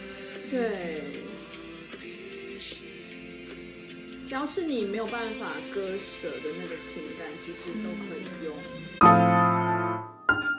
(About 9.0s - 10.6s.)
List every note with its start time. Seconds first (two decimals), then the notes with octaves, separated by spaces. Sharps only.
9.01 A2 F3 C4 F4 A4 D#6
10.29 F6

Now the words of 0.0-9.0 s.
对，只要是你没有办法割舍的那个情感，其实都可以用。